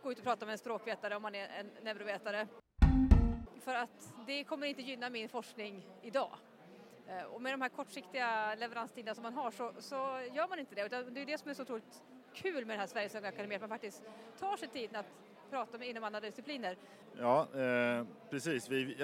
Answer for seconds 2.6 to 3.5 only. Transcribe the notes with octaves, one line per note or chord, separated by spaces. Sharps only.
C4
A#3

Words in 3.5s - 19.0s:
för att det kommer inte gynna min forskning idag. Eh, och med de här kortsiktiga leveranstiderna som man har så, så gör man inte det. Utan det är det som är så otroligt kul med den här Sveriges Unga Akademi, att man faktiskt tar sig tiden att prata med inom andra discipliner. Ja, eh, precis. Vi